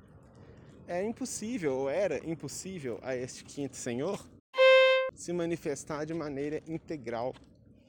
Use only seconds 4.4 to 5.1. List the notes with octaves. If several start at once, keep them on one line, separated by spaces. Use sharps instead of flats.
C5